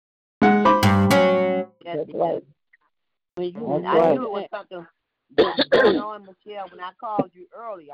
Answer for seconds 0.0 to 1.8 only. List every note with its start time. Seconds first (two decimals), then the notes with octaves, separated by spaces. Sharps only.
0.42 G#3 F#5
0.65 C5 B5 D6
0.83 G2
1.11 F#3 C#4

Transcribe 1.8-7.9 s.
Yes, That's right. When you, That's I right. knew it was something going on, Michelle, when I called you earlier.